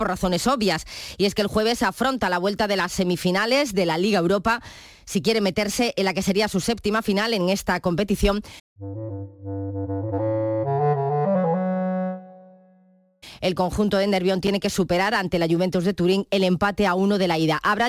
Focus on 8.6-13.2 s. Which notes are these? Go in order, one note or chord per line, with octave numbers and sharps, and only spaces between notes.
G2
A2
G2
G2
G2
G2
A2
G2
A2
C#3
D3
C#3
D3
G3
F#3
E3
F#3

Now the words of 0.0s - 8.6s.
por razones obvias. Y es que el jueves afronta la vuelta de las semifinales de la Liga Europa si quiere meterse en la que sería su séptima final en esta competición,